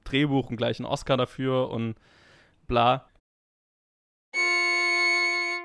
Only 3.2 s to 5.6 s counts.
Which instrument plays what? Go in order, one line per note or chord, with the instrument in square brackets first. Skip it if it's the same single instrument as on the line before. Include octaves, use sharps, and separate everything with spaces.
[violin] F4 C#7